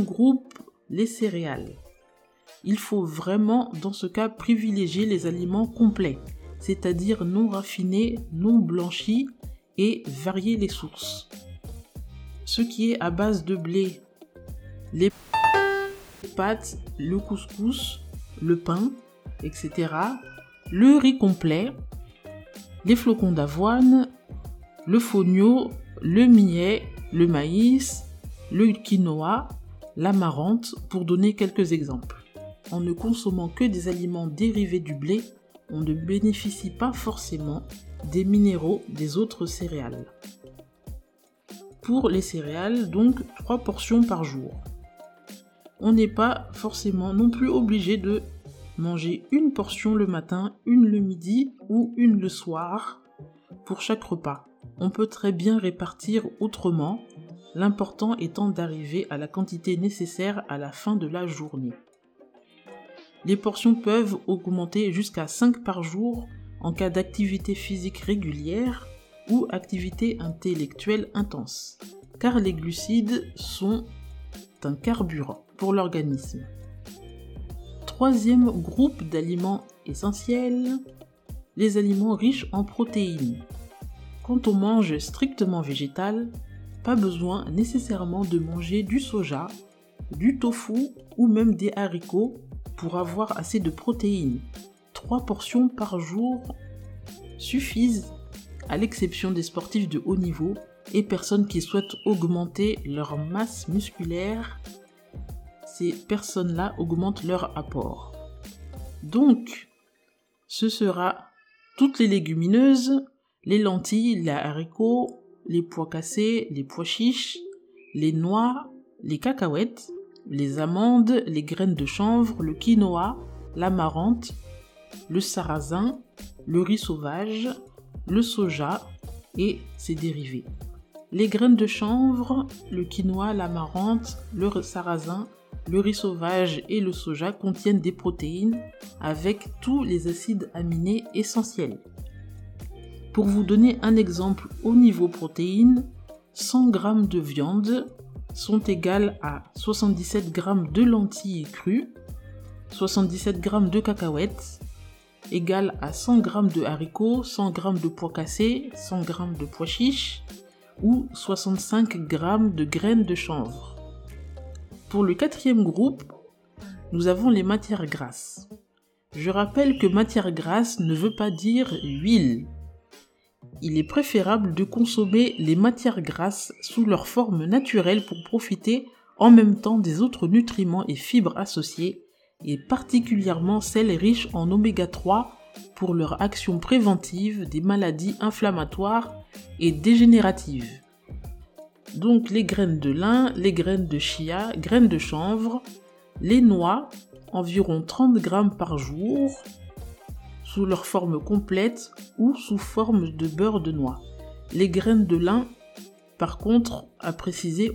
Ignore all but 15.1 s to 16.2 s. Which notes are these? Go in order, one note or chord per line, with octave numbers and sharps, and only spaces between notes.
A5
A5
G4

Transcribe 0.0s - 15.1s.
groupe, les céréales. Il faut vraiment, dans ce cas, privilégier les aliments complets, c'est-à-dire non raffinés, non blanchis, et varier les sources. Ce qui est à base de blé, les